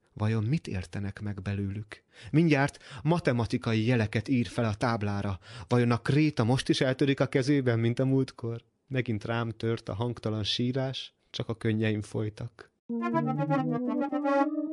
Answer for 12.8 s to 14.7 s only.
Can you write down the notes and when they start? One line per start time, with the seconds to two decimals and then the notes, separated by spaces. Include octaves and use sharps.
12.89 A#3
13.02 F4
13.14 D3 E4
13.26 C4
13.38 D#3 C#4
13.50 C#4
13.55 C4
13.63 B3
13.71 A#3
13.87 A3 D4
14.00 C#4
14.12 C4 D4
14.24 C#4
14.37 D#4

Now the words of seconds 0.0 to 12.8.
Vajon mit értenek meg belőlük? Mindjárt matematikai jeleket ír fel a táblára. Vajon a kréta most is eltörik a kezében, mint a múltkor? Megint rám tört a hangtalan sírás, csak a könnyeim folytak.